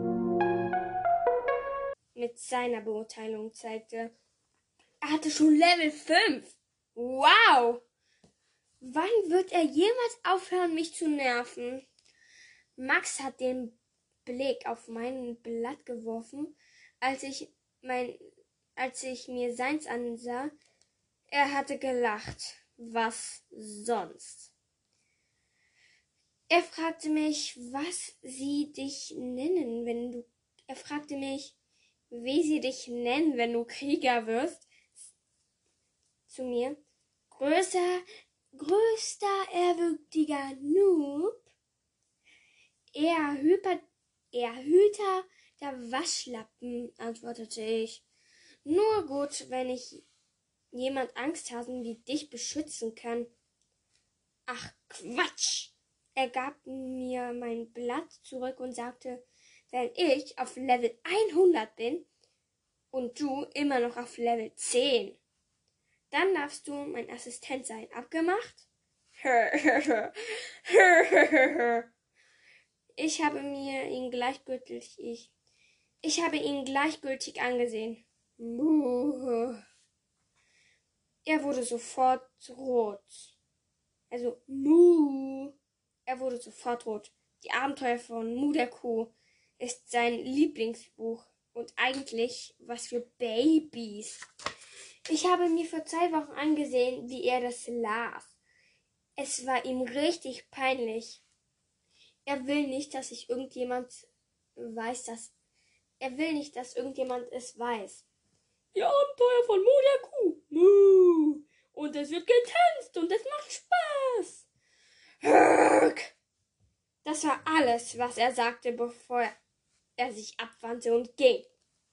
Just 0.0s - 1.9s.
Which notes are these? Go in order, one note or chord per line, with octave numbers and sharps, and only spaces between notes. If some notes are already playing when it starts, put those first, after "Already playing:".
Already playing: A#2 F#3 A#3 F4 F5
G#5
F#5
F5
B4
C#5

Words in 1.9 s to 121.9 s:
mit seiner Beurteilung zeigte. Er hatte schon Level 5. Wow! Wann wird er jemals aufhören, mich zu nerven? Max hat den Blick auf mein Blatt geworfen, als ich mein, als ich mir seins ansah. Er hatte gelacht. Was sonst? Er fragte mich, was sie dich nennen, wenn du. Er fragte mich, wie sie dich nennen, wenn du Krieger wirst. Zu mir. Größer, größter, ehrwürdiger Noob. Er Hüper, er Hüter der Waschlappen, antwortete ich. Nur gut, wenn ich jemand Angsthasen wie dich beschützen kann. Ach Quatsch! Er gab mir mein Blatt zurück und sagte, wenn ich auf Level 100 bin und du immer noch auf Level 10, dann darfst du mein Assistent sein. Abgemacht? Ich habe mir ihn gleichgültig, ich, ich habe ihn gleichgültig angesehen. Muh. Er wurde sofort rot. Also, Mu. Er wurde sofort rot. Die Abenteuer von Mu der Kuh ist sein Lieblingsbuch und eigentlich was für Babys. Ich habe mir vor zwei Wochen angesehen, wie er das las. Es war ihm richtig peinlich. Er will nicht, dass sich irgendjemand weiß, dass er will nicht, dass irgendjemand es weiß. Die Abenteuer von Mu der Kuh. Mu. Und es wird getanzt und es macht Spaß. Hörk. Das war alles, was er sagte, bevor er sich abwandte und ging.